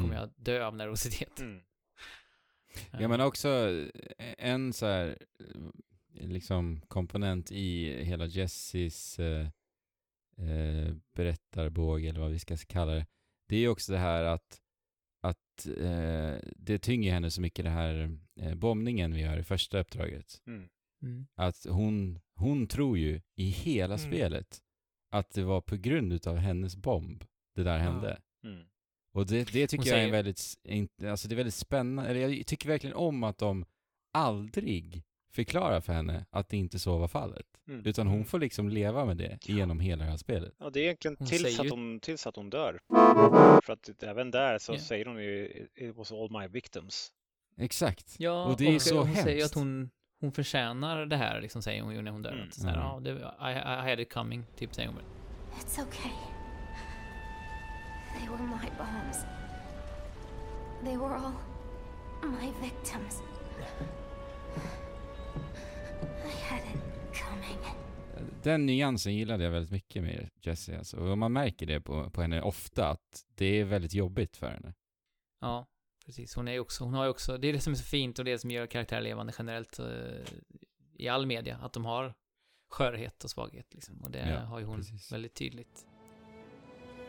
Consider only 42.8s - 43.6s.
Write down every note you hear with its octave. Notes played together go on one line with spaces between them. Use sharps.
A3 B3 E4 F4
A#2 C#3 A3 E4
D3 D#3 F#3 G#3 B3 E4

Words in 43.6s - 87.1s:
För att även där så Ja. säger hon ju It was all my victims. Exakt. Ja, och det är och så hon hemskt. säger att hon, hon förtjänar det här, liksom säger hon ju när hon dör. Mm. Att Så här, Mm. ja, det, I, I had it coming, typ säger hon. It's okay. They were my bombs. They were all my victims. I had it coming. Den nyansen gillade jag väldigt mycket med Jessie alltså. Och man märker det på, på henne ofta att det är väldigt jobbigt för henne. Ja, precis. Hon är också, hon har ju också, det är det som är så fint och det som gör karaktärer levande generellt eh, i all media, att de har skörhet och svaghet liksom. Och det Ja, har ju hon precis. väldigt tydligt.